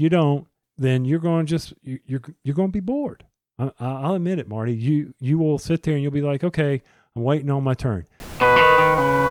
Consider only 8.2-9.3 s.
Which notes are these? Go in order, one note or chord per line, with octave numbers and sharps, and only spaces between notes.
B2 B4
E3
D#3
D#3
C#3 B4